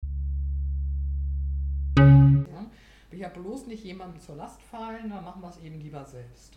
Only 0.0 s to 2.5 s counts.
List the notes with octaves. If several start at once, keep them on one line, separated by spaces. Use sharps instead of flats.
C#2
C#3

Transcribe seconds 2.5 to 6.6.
Ja. Ne? will ja bloß nicht jemandem zur Last fallen, dann machen wir es eben lieber selbst.